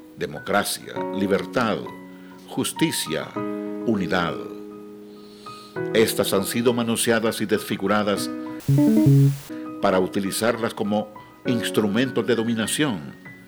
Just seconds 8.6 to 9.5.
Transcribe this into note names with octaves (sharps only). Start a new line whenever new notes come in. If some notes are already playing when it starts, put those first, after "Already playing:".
C#3
D4
A3
D#4
C#3